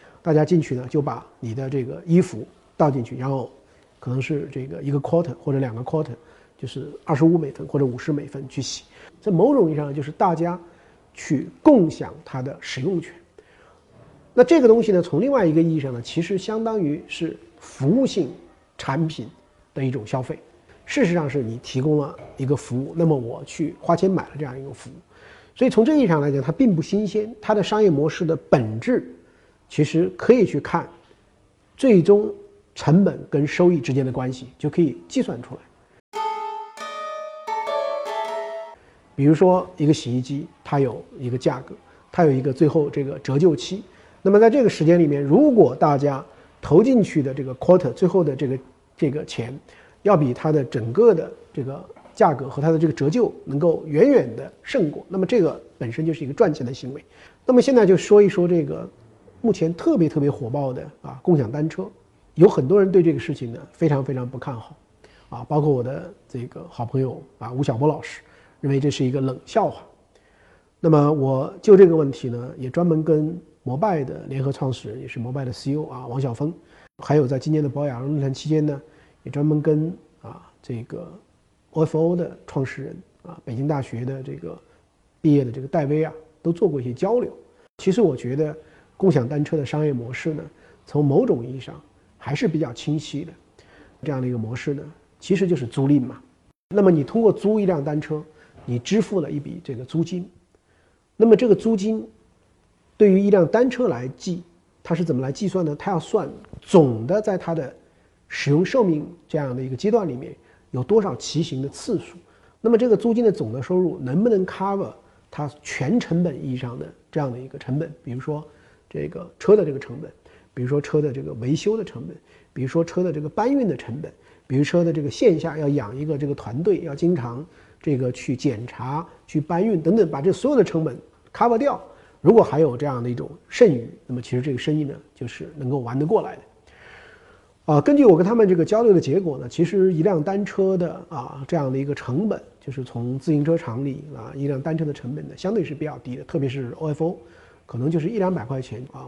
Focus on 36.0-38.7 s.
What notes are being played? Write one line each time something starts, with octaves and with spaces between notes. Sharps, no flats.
G#4 A4 D#6
D5 D#5
A4 D5 A#5
E4 A4 C#5 D5
G#4 A4 E5 A5
E5 A#5